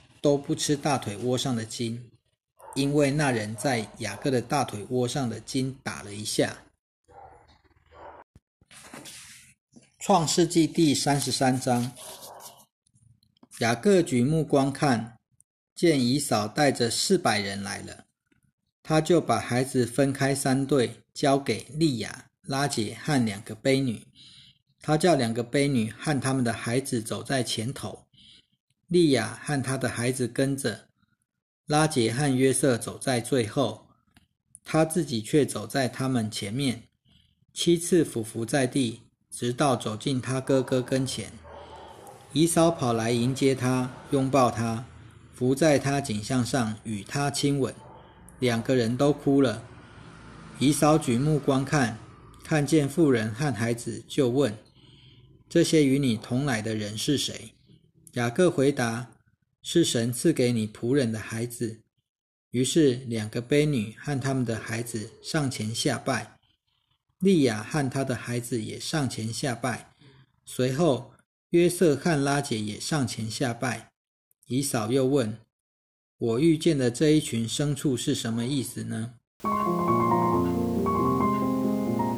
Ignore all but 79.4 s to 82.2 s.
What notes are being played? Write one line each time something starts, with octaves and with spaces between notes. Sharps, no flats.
G#3 C#6
C6
C#6
F3
C6
A#2 C#6
C6
F3 A#5
C6
F2
A#3
G3
C#6
C3 C6
C#6
G#3 C6
C4
G#3
A#2
A#5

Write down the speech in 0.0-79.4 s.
都不吃大腿窝上的筋，因为那人在雅各的大腿窝上的筋打了一下。创世纪第三十三章，雅各举目观看，见姨嫂带着四百人来了，他就把孩子分开三队，交给莉亚、拉杰和两个婢女。他叫两个婢女和他们的孩子走在前头，莉亚和他的孩子跟着，拉杰和约瑟走在最后，他自己却走在他们前面，七次俯伏在地。直到走进他哥哥跟前，姨嫂跑来迎接他，拥抱他，伏在他颈项上与他亲吻，两个人都哭了。姨嫂举目观看，看见妇人和孩子，就问：“这些与你同来的人是谁？”雅各回答：“是神赐给你仆人的孩子。”于是两个悲女和他们的孩子上前下拜。利亚和他的孩子也上前下拜，随后约瑟和拉姐也上前下拜。以扫又问：“我遇见的这一群牲畜是什么意思呢？”